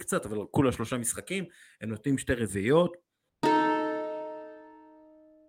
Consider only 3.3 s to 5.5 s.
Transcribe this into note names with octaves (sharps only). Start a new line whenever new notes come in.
D#4 A4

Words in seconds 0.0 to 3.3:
קצת, אבל כולה שלושה משחקים, הם נותנים שתי רביעיות,